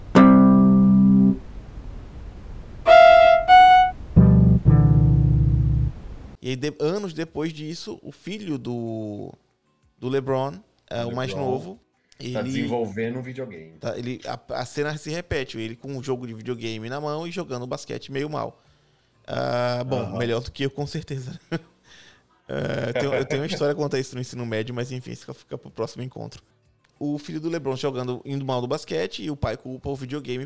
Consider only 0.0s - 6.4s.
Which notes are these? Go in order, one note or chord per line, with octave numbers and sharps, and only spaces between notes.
C3 G3
E5 F5
F#5
D2 B2 F3 G3
C2 A#2 D3 E3